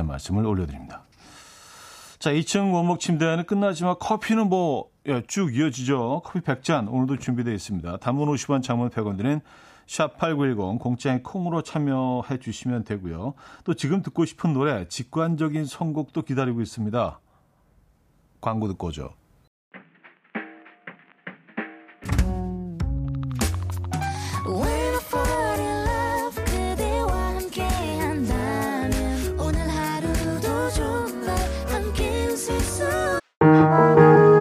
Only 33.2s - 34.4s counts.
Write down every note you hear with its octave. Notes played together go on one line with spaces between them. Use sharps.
D#3 D#4
D#3
E4
A#3
D#3 G#4
D#3